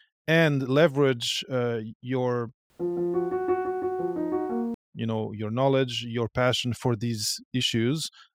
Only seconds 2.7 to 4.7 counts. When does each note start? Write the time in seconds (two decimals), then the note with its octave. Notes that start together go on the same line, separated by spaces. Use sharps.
2.79 F3
2.96 F3
3.14 F#4
3.31 F#4
3.48 F#4
3.65 F#4
3.82 F#4
3.99 F3
4.16 D#4
4.32 F#4
4.49 A#3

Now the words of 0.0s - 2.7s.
and leverage uh, your